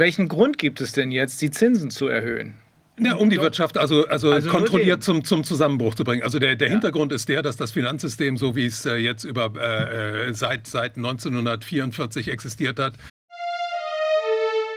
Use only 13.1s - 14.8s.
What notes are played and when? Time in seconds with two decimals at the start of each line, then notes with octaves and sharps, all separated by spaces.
13.28 F5
13.69 D#5
14.15 A4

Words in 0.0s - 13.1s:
Welchen Grund gibt es denn jetzt, die Zinsen zu erhöhen? Ja, um die Wirtschaft also, also, also kontrolliert zum, zum Zusammenbruch zu bringen. Also der, der ja. Hintergrund ist der, dass das Finanzsystem, so wie es äh, jetzt über, äh, äh seit, seit 1944 existiert hat,